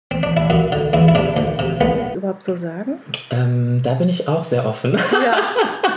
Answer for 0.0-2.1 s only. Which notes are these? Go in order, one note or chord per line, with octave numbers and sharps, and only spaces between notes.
C4
D4
E4
F#2 F#4
D3
E2 E4
E4
C3 D4
D2
C3
C2 B3